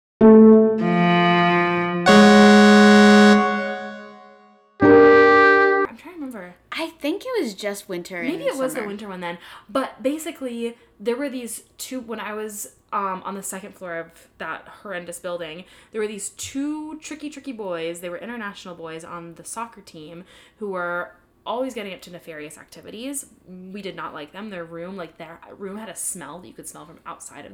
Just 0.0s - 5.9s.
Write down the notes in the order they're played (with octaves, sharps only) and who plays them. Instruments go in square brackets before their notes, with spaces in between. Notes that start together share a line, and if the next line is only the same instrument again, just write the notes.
[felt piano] A3
[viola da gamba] F3
[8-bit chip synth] G#3 C#5 F#5
[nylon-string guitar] D4 A#4 [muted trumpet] G4